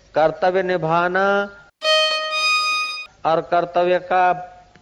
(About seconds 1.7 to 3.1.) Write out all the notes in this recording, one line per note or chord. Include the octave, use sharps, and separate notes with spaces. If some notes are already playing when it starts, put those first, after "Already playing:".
D#5
D#6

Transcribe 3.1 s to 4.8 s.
और कर्तव्य का